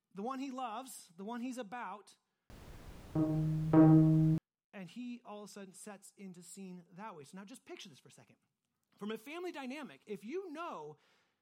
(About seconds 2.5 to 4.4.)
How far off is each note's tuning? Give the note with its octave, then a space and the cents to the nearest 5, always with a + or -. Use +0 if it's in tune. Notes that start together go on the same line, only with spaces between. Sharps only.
D#3 +5
D#3 +25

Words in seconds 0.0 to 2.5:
the one he loves, the one he's about,